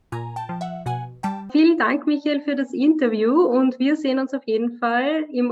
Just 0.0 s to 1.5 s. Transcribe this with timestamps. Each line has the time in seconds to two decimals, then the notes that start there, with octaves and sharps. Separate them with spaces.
0.12 A#2 G#5 A#5
0.36 G5 A5
0.49 F3
0.61 E5 F#5
0.86 B2 F#5 G#5
1.23 G3 G5 A5